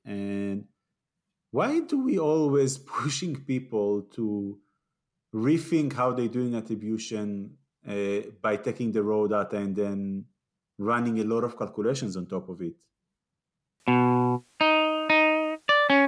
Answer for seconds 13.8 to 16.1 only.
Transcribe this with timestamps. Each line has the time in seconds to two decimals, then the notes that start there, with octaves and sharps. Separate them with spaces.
13.88 B2
14.61 D#4
15.10 D#4
15.69 D5
15.90 C#4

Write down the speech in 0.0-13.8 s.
And why do we always pushing people to rethink how they're doing attribution uh, by taking the raw data and then running a lot of calculations on top of it.